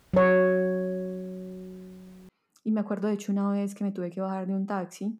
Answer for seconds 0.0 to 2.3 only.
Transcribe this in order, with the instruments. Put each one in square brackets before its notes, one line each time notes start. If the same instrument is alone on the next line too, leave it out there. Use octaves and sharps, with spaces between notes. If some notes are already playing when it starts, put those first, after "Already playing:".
[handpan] F#3 C#5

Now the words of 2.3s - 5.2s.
Y me acuerdo de hecho una vez que me tuve que bajar de un taxi